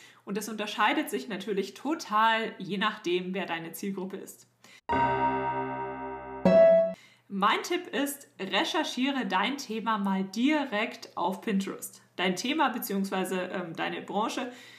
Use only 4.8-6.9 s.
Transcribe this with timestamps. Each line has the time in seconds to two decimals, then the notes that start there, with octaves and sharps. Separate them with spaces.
4.89 C2 A#5
6.45 F#3 C#5 E5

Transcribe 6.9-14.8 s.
Mein Tipp ist, recherchiere dein Thema mal direkt auf Pinterest. Dein Thema bzw. Ähm, deine Branche